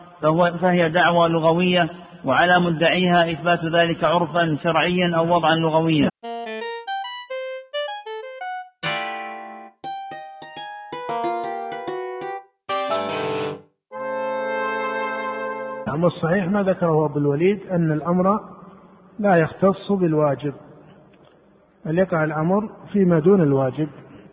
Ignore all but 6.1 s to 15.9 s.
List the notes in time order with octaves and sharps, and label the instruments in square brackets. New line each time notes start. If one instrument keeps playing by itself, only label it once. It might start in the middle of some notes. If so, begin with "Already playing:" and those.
[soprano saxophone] A#3
A3
A#4
G5
B5
C5
D5
G#5
A4
C5
F#5
[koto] A3 E4 F4 G4 D5 F#5
[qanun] G5
D#5
A#5
G#5
B4
A#3
F4
G4
B4
F#4
G4
[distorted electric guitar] C4 [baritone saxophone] G4 [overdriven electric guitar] D5 [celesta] D6
[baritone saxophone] G2 [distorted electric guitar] A3 [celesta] E5 G#5 E6
[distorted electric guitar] D#3 [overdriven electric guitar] D#4 A4
[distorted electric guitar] D3
[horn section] C#3 A3 A4 C5